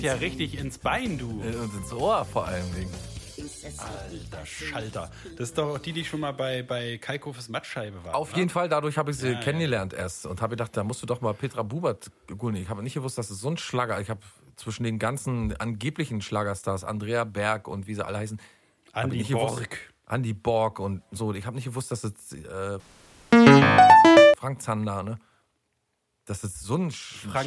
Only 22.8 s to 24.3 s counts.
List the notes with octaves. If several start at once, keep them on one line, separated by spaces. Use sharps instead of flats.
A#3
C#3
G#1
F#5
A5
E4
D5